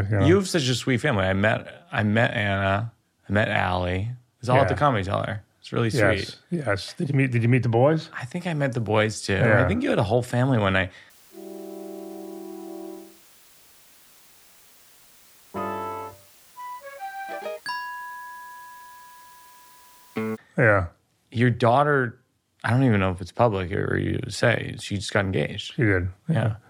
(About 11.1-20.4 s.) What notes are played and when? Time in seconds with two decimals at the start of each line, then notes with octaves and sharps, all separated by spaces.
11.33 G3 E4 F#4
15.54 G2 C#4 E4 F4 A4 D#6
16.56 B5
16.81 C#5
16.98 G5
17.29 E4 A#4 D5
17.42 G#4 A#4 D#5
17.66 B5 G#6
20.17 A2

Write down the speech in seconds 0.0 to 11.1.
You, know? you have such a sweet family. I met I met Anna. I met Allie. It's all at the Comedy Cellar. It's really sweet. yes, yes. Did you meet? Did you meet the boys? I think I met the boys too. Yeah. I think you had a whole family one night.